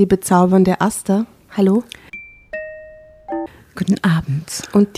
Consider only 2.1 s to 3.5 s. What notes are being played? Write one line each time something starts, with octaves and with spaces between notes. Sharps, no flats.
D7
D#5 A#6 E7
E4 D5 G5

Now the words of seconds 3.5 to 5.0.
Guten Abend. Und